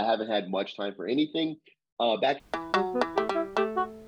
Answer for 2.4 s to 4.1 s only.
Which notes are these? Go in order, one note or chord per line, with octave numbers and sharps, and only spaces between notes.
E3
F#3 G3
B3
E3
A3 G4
G3
E4
A3 G4
F#4